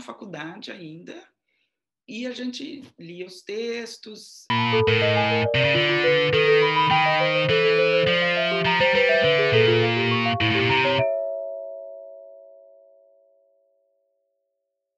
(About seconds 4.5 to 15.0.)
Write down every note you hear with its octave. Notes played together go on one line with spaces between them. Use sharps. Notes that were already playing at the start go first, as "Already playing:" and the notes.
Already playing: A#2 B5
A5
A4
A2 A#4
D#5
G#5
A#4
D5
C3
C#3 D5
D3 F4
F4
B4
B4
D#3 A4
A4
B5
B5
D#3 G5
D#5
C5
C5
E3 A4
A4
C5
C5
F3 D5
F5
E5
G4
F3 A#5
G3 C5
G3 B4
E5
D3 B4
G#4
A#2 A4
F4
F5
G4
C#6
F5
A2 E4
A2
G4
A#2
C3 A#5
C#5
E5